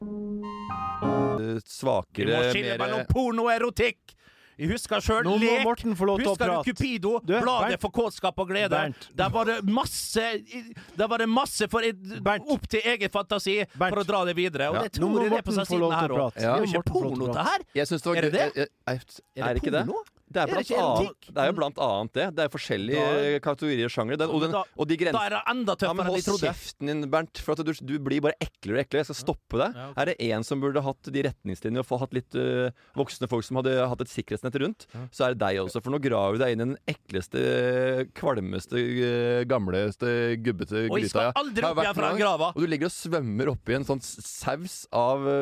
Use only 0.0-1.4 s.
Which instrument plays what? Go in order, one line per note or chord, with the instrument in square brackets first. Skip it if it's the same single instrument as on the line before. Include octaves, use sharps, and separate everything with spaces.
[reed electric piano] G#3
[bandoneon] A#5 C6
[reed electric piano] F#2 G5 D#6
[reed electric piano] F#2 B2 C#4 [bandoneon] E3 F4 D6 [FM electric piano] G#3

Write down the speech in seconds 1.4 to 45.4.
svakere Vi må skille mellom porno og erotikk. Jeg husker sjøl Nå må Lek. Morten få lov til å Husker du Cupido? Du, Bladet Bernt. for kåtskap og glede. Bernt. Der var det masse Der var det masse for opp til egen fantasi for å dra det videre. Og Ja. det tror jeg det er på seg siden her òg. prate. Det er jo ikke porno, det her. Jeg synes det var Er det det? Er Er det ikke porno? Det er, Er det blant annet, det er jo blant annet det. Det er forskjellige Da- kategorier og sjangre. Den, og, den, Da- og de grensene Da er det enda tøffere enn de trodde. Hold kjeften din, Bernt. For at du, du blir bare eklere og eklere. Jeg skal stoppe deg. Ja, okay. Er det en som burde hatt de retningslinjene og få hatt litt uh, voksne folk som hadde hatt et sikkerhetsnett rundt, så er det deg også. For nå graver du deg inn i den ekleste, kvalmeste, øh, gamleste, gubbete Og jeg skal aldri opp igjen fra grava. Og du ligger og svømmer oppi en sånn saus av